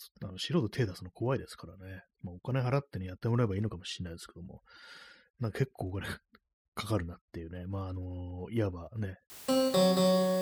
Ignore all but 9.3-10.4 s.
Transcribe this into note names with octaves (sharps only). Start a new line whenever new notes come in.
C4
F#3
F#3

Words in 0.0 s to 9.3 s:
あの素人手出すの怖いですからね。まあ、お金払ってね、やってもらえばいいのかもしれないですけども、なんか結構お金かかるなっていうね。まあ、あのいわばね、